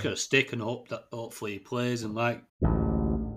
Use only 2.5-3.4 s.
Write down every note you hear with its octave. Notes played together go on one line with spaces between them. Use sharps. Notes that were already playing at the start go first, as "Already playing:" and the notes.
A1 D2 G#2